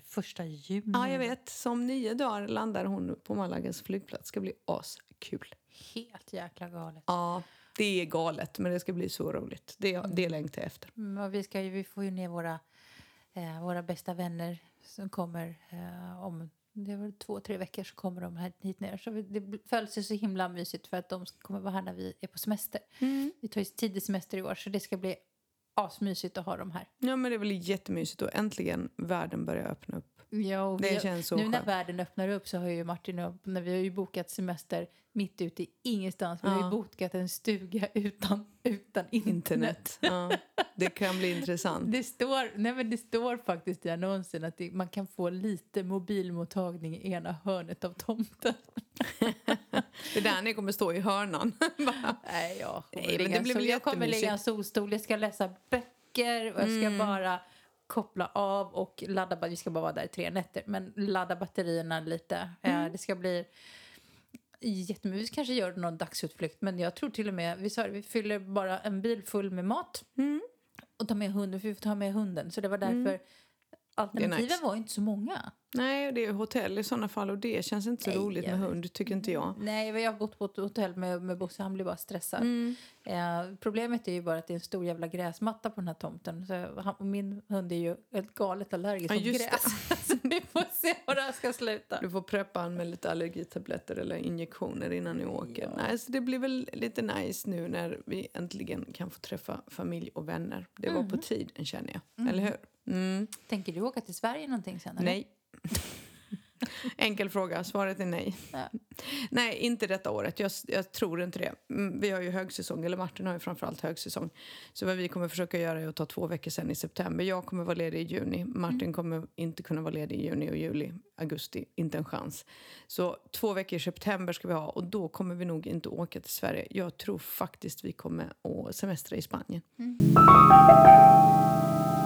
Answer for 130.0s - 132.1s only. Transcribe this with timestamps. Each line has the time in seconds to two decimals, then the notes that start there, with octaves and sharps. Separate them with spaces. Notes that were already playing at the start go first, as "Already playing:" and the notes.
Already playing: C#3 E3 G#3
130.16 E6
130.28 C#6
130.35 D#6
130.50 G5
130.68 E5
130.85 G5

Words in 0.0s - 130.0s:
Första juni. Ja, jag vet. Så om nio dagar landar hon på Malagas flygplats. ska bli askul. Helt jäkla galet. Ja, det är galet, men det ska bli så roligt. Det, det längtar jag efter. Mm, vi, ska ju, vi får ju ner våra, eh, våra bästa vänner som kommer eh, om det väl två, tre veckor så kommer de här hit ner. Så det föll sig så himla mysigt för att de kommer vara här när vi är på semester. Vi tar ju tidig semester i år så det ska bli asmysigt att ha dem här. Ja, men det är väl jättemysigt och äntligen världen börjar öppna upp. Ja, Det vi, känns så Nu när skönt. världen öppnar upp så har ju Martin och när vi har ju bokat semester mitt ute i ingenstans. Vi har ju bokat en stuga utan, utan internet. Internet. Det kan bli intressant. Det står, nej men det står faktiskt i annonsen att det, man kan få lite mobilmottagning i ena hörnet av tomten. Det är där ni kommer stå i hörnan. Nej, jag kommer, Nej, ligga, det väl jag kommer ligga i en solstol, jag ska läsa böcker och jag ska Mm. bara koppla av och ladda, vi ska bara vara där i tre nätter, men ladda batterierna lite. Mm. Eh, Det ska bli jättemycket, vi kanske gör någon dagsutflykt, men jag tror till och med, vi sa vi fyller bara en bil full med mat Mm. och tar med hunden, för vi får ta med hunden, så det var därför alternativen nice. var inte så många. Nej, det är hotell i sådana fall och det känns inte så Nej, roligt med hund, tycker inte jag. Nej, jag har bott på ett hotell med, med Bosse. Han blir bara stressad. Eh, problemet är ju bara att det är en stor jävla gräsmatta på den här tomten. Så han, min hund är ju helt galet allergisk Ja, mot gräs. vi får se var det här ska sluta. Du får preppa han med lite allergitabletter eller injektioner innan ni åker. Nej, så det blir väl lite nice nu när vi äntligen kan få träffa familj och vänner. Det var på tiden, känner jag. Eller hur? Mm. Tänker du åka till Sverige någonting sen? eller? Nej. Enkel fråga. Svaret är nej. Ja. Nej, inte detta året. Jag, jag tror inte det. Mm, Vi har ju högsäsong, eller Martin har ju framförallt högsäsong. Så vad vi kommer försöka göra är att ta två veckor sen i september. Jag kommer vara ledig i juni. Martin kommer inte kunna vara ledig i juni och juli. Augusti, inte en chans. Så två veckor i september ska vi ha och då kommer vi nog inte åka till Sverige. Jag tror faktiskt vi kommer att semestra i Spanien.